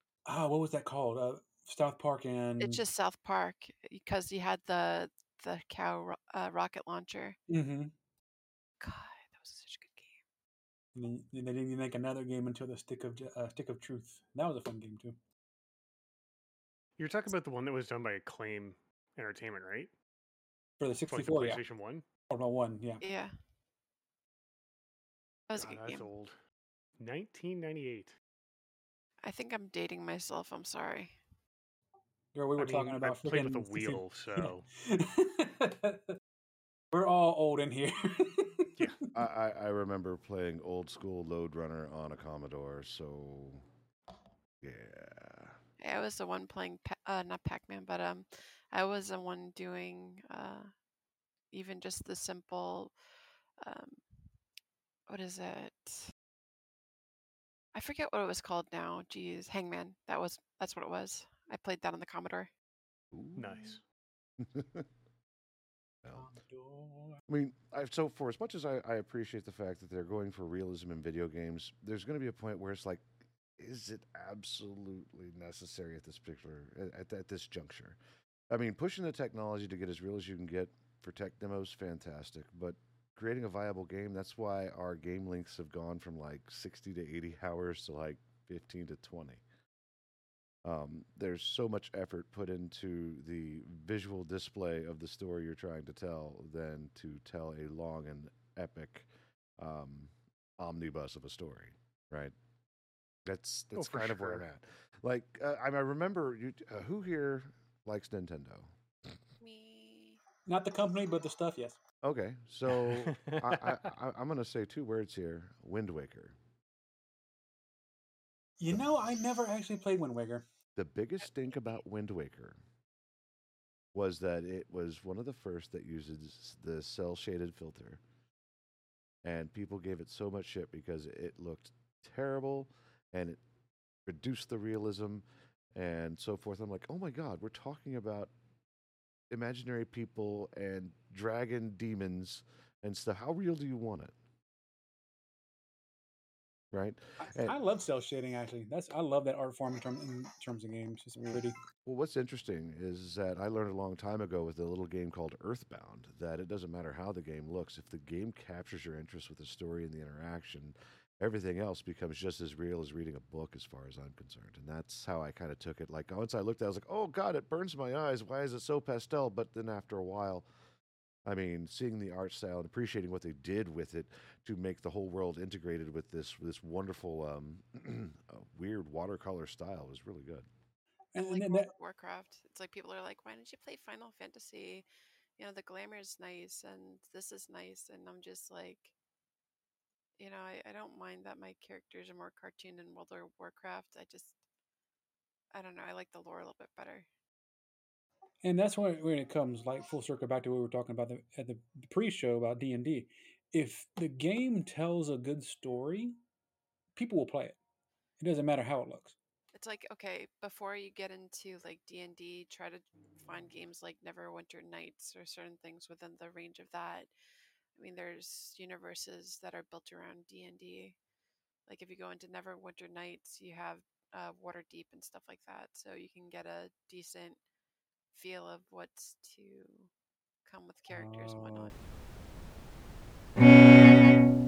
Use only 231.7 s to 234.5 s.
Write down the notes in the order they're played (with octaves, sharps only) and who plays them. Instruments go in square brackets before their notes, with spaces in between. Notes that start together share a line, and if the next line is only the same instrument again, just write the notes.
[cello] B2 C#4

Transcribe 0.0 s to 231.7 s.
Ah, what was that called? Uh, South Park and It's just South Park because he had the the cow ro- uh, rocket launcher. Mhm. God, that was such a good game. And then and they didn't even make another game until the Stick of uh, Stick of Truth. That was a fun game too. You're talking about the one that was done by Acclaim Entertainment, right? For the For, like, the 64, yeah. PlayStation 1? Or no, one, yeah. Yeah. That was a good that's game. old. 1998. I think I'm dating myself. I'm sorry. Girl, we were I talking mean, I about played with a wheel, so we're all old in here. I, I, I remember playing old school Lode Runner on a Commodore, so yeah. I was the one playing, Pa- uh, not Pac-Man, but um, I was the one doing uh, even just the simple, um, what is it? I forget what it was called now. Geez, Hangman. That was that's what it was. I played that on the Commodore. nice. I mean, I, so for as much as I, I appreciate the fact that they're going for realism in video games, there's going to be a point where it's like, is it absolutely necessary at this particular at, at this juncture? I mean, pushing the technology to get as real as you can get for tech demos, fantastic. But creating a viable game, that's why our game lengths have gone from like 60 to 80 hours to like 15 to 20. Um, there's so much effort put into the visual display of the story you're trying to tell than to tell a long and epic um, omnibus of a story, right? That's Oh, that's for kind of where I'm at. Like, uh, I, I remember you. Uh, who here likes Nintendo? Me. Not the company, but the stuff, yes. Okay, so I, I, I, I'm going to say two words here: Wind Waker. You know, I never actually played Wind Waker. The biggest stink about Wind Waker was that it was one of the first that uses the cel shaded filter. And people gave it so much shit because it looked terrible and it reduced the realism and so forth. I'm like, oh my God, we're talking about imaginary people and dragon demons and stuff. How real do you want it? Right? I, And- I love cel shading. Actually, that's I love that art form in, term, in terms of games. It's mm. pretty. Well, what's interesting is that I learned a long time ago with a little game called Earthbound that it doesn't matter how the game looks. If the game captures your interest with the story and the interaction, everything else becomes just as real as reading a book, as far as I'm concerned. And that's how I kind of took it. Like once I looked at, it, I was like, "Oh God, it burns my eyes. Why is it so pastel?" But then after a while, I mean, seeing the art style and appreciating what they did with it to make the whole world integrated with this this wonderful, um, uh, weird watercolor style was really good. And, And like and World that, of Warcraft, it's like people are like, "Why don't you play Final Fantasy? You know, the glamour is nice, and this is nice." And I'm just like, you know, I, I don't mind that my characters are more cartoon in World of Warcraft. I just, I don't know, I like the lore a little bit better. And that's when when it comes like full circle back to what we were talking about the, at the pre-show about D and D. If the game tells a good story, people will play it. It doesn't matter how it looks. It's like, okay, before you get into like D and D, try to find games like Neverwinter Nights or certain things within the range of that. I mean, there's universes that are built around D and D. Like if you go into Neverwinter Nights, you have uh, Waterdeep and stuff like that, so you can get a decent feel of what's to come with characters and whatnot.